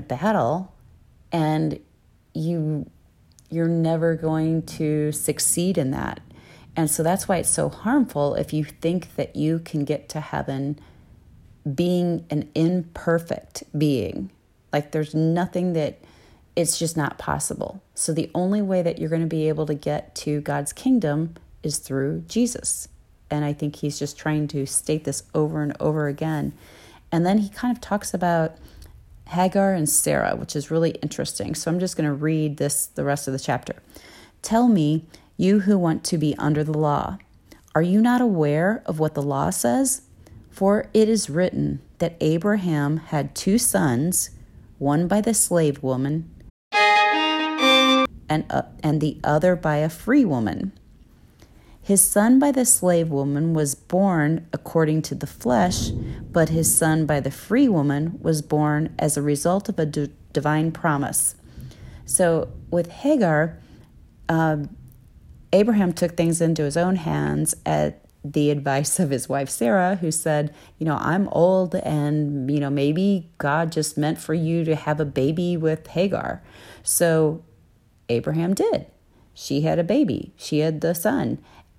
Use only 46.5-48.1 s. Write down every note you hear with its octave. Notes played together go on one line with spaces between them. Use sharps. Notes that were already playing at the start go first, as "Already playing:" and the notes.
G#4 D#5
D#4
C4 D6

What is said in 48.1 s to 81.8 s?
and, uh, and the other by a free woman. His son by the slave woman was born according to the flesh, but his son by the free woman was born as a result of a d- divine promise. So with Hagar, um, Abraham took things into his own hands at the advice of his wife Sarah, who said, You know, I'm old and, you know, maybe God just meant for you to have a baby with Hagar. So Abraham did. She had a baby, she had the son.